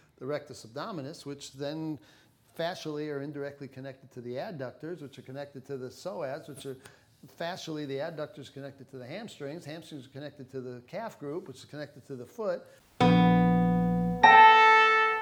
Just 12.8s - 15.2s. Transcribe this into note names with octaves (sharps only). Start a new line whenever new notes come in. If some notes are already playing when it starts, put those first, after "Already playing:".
A#1 B3
A4 G5 A5 A#6